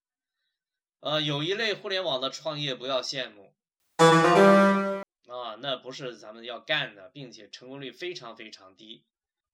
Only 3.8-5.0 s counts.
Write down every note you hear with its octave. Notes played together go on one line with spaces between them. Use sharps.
E3
E3
F3
G3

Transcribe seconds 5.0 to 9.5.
啊，那不是咱们要干的，并且成功率非常非常低